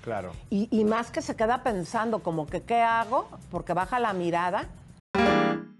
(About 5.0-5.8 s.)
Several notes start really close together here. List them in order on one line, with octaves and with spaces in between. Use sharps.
G3 A#3 G#3 D4 E3